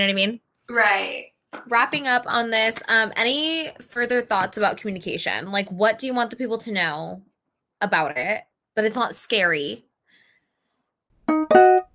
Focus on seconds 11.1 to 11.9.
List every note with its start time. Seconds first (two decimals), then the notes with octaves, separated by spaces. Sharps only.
11.28 D#4
11.51 F#4 D#5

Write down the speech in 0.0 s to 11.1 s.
know what i mean right wrapping up on this um any further thoughts about communication like what do you want the people to know about it, but it's not scary.